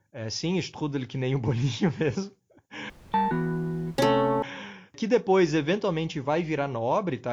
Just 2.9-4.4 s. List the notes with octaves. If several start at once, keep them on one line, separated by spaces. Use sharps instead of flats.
G3 A#4 A5
E3 B3 F#4
C3 A3 C#4